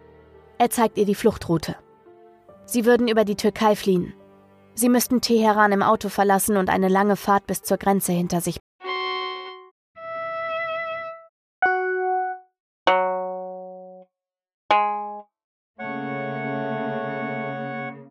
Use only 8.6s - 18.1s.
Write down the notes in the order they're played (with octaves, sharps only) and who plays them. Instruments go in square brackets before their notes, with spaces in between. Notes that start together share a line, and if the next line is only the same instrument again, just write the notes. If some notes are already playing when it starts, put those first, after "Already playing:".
[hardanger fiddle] F#4 C6
[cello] E5
[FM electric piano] F#4 F#5
[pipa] F#3
G#3
[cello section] C#3 A#3 [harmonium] A3 [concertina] C#5 F#5 C#6